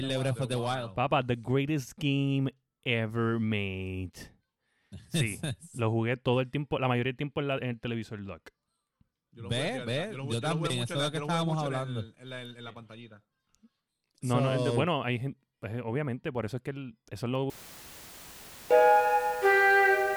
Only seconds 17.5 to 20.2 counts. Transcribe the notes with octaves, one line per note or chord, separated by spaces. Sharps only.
B4 D#5 G#5
G4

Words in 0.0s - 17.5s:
El de Breath of the Wild. Papá, the greatest game ever made. Sí, lo jugué todo el tiempo, la mayoría del tiempo en, la- en el televisor dock. Yo lo Ve, jugué, ve, lo yo también, eso en es lo que estábamos en hablando. En la, en la pantallita. No, no, bueno, hay gente, pues, obviamente, por eso es que el- eso es lo